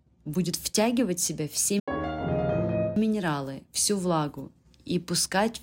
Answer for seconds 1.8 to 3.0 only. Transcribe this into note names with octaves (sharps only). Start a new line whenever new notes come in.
D#2 D#3 C#5
F5
F1 D#2 C#3 F3 F5
D#5
F5
A1 A2 F3 D#5
D#5